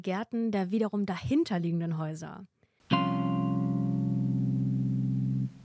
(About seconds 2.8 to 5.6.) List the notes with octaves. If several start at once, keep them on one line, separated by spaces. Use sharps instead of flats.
C2 C3 F3 C#4 F5 C6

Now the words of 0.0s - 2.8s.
Gärten der wiederum dahinterliegenden Häuser.